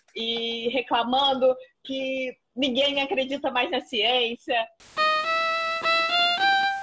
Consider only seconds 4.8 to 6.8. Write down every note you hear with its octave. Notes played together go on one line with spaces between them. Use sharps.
D#5
E5
E5
F5
G5